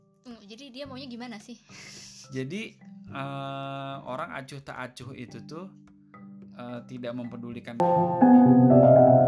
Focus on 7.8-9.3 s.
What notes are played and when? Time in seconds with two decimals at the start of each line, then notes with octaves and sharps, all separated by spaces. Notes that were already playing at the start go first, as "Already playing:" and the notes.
Already playing: F3 G5 A5
7.96 F3
8.21 B3 F#5 G#5
8.45 C3
8.70 C3 D5 E5
8.83 D#5 F5
8.95 C3 E5 F#5
9.07 E5 F#5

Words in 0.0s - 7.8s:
Tunggu, jadi dia maunya gimana sih? Jadi eh, orang acuh tak acuh itu tuh eh, tidak mempedulikan